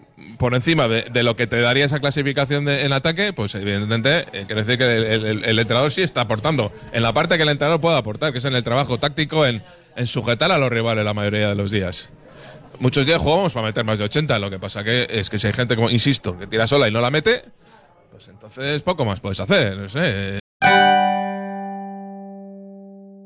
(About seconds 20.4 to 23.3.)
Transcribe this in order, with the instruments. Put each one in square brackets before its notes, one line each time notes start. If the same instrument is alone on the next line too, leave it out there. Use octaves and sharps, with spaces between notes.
[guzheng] G3 F#5 G5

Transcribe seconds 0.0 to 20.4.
por encima de, de lo que te daría esa clasificación de- en ataque, pues evidentemente eh, quiere decir que el, el- el entrenador sí está aportando. En la parte que el entrenador puede aportar, que es en el trabajo táctico, en, en sujetar a los rivales la mayoría de los días. Muchos días jugamos para meter más de 80, lo que pasa que es que si hay gente, como insisto, que tira sola y no la mete, pues entonces poco más puedes hacer, no sé.